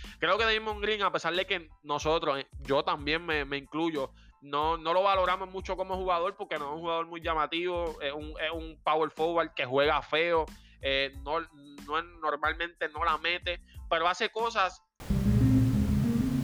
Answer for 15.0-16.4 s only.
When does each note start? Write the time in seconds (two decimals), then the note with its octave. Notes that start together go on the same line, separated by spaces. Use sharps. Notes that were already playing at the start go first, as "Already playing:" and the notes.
15.10 C2 G3
15.25 A#2 G#3
15.41 A#2 C4
15.57 C2
15.73 D#2 G#3
15.88 C#3 G#3
16.04 C#3 A#3
16.20 C4